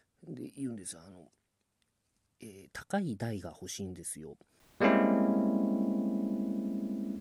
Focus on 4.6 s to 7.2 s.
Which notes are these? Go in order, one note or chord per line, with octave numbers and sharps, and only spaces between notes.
G3 G#3 A#3 C4 C#4 E4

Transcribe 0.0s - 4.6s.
で、言うんです。あの、えー、高い台が欲しいんですよ。